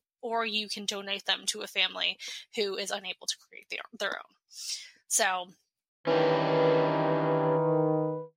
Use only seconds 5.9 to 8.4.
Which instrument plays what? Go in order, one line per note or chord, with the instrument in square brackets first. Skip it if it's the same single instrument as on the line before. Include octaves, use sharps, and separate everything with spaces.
[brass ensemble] D#3 [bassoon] E3 [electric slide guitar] C#4 D4 G4 [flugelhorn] B4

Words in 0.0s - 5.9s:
or you can donate them to a family who is unable to create their, their own. So